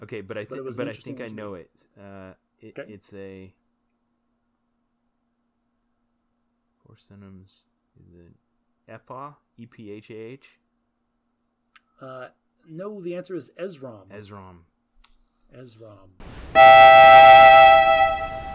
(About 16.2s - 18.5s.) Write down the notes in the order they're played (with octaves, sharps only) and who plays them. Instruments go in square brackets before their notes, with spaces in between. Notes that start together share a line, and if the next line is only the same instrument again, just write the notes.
[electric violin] E5 [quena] G5